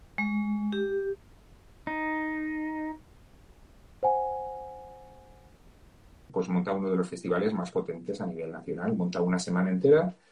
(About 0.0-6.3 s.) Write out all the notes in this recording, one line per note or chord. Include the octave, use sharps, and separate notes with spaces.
G#3
G4
D#4
C5 F#5 G#5